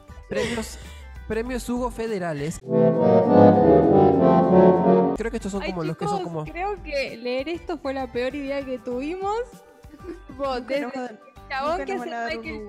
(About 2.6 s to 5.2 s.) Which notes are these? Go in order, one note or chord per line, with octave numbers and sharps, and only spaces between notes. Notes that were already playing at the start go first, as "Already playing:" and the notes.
C3 E3 A3
A2 F#3 A#3 D#4
G#2 F3 G#3 B3 D4
D#2 C#3 E3
F#2 D3 G3
F3 A3 C4
F2 D3 F#3 A3
C#3 F#3 A#3